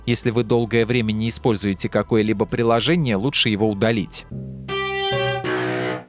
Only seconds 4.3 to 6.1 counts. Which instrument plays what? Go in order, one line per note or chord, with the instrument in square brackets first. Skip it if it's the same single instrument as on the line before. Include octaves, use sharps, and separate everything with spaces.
[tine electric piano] C2
[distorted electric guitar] G4
[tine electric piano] C2 B2 C#5
[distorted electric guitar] B1 [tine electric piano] F#4